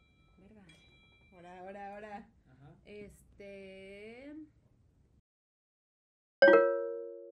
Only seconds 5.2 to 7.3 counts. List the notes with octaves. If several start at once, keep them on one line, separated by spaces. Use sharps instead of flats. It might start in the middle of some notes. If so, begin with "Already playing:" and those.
C#5
F4
A#4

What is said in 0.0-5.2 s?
Verga. Ahora, ahora, ahora. Ajá. Este.